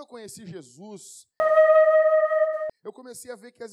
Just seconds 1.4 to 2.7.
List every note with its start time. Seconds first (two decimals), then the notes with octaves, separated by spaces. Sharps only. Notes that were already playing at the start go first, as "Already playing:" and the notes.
Already playing: D#5
2.53 D#5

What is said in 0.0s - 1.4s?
eu conheci Jesus,